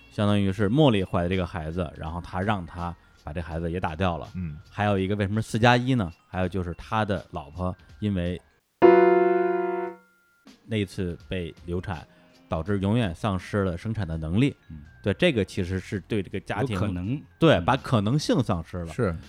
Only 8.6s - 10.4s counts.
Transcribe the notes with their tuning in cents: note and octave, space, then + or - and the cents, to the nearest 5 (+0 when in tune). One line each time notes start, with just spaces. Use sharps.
F#3 +0 F4 -5 B4 +0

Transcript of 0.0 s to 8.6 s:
相当于是茉莉怀的这个孩子，然后他让他把这孩子也打掉了。嗯，还有一个为什么四加一呢？还有就是他的老婆因为